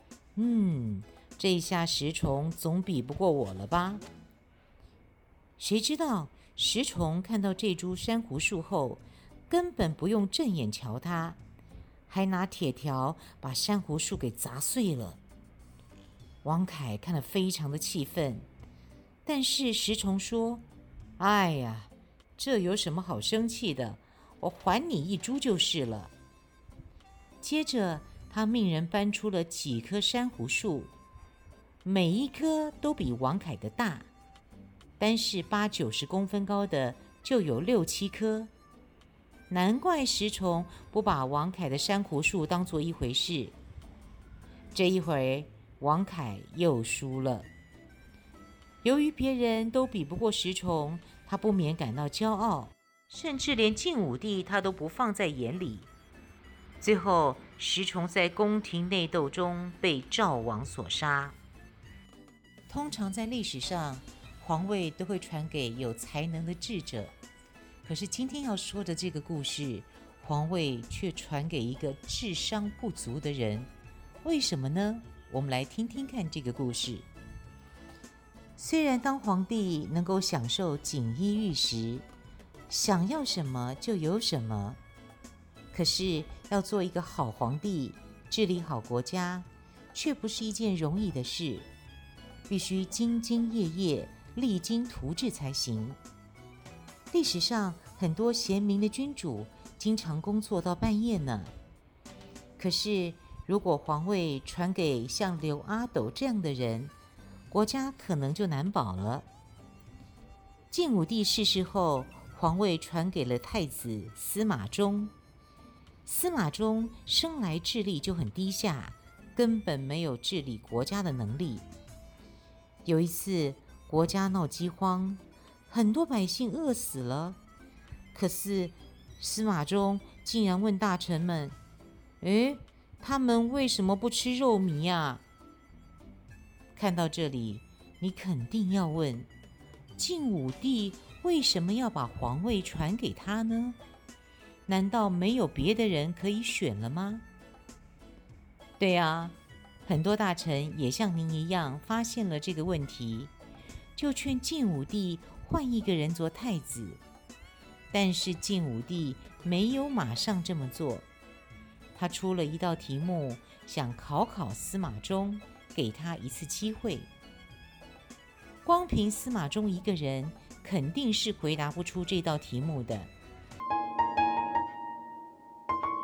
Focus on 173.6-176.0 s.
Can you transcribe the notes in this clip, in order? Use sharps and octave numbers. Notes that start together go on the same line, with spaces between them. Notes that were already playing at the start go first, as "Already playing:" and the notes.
Already playing: C6
G#5
A#5
G#5
A#5
A#5
C6
C#6